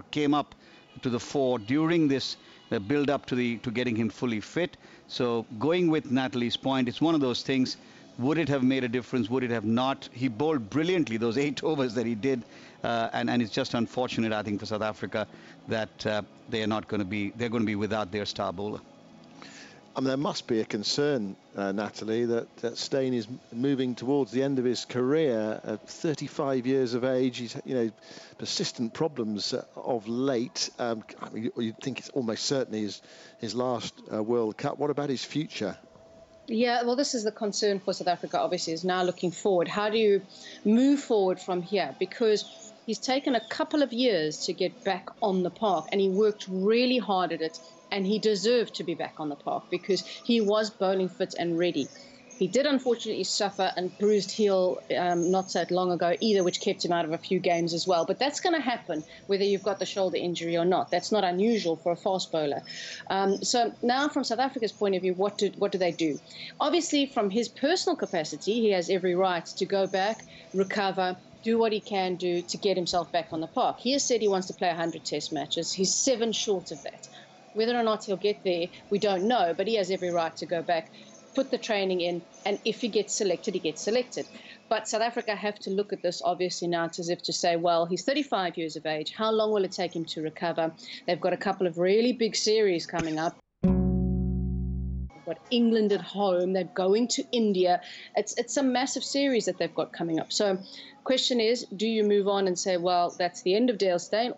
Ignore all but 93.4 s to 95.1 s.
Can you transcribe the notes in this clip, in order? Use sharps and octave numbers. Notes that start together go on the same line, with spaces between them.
C2 F#3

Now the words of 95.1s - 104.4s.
They've got England at home. They're going to India. It's it's a massive series that they've got coming up. So question is, do you move on and say, well, that's the end of Dale Steyn,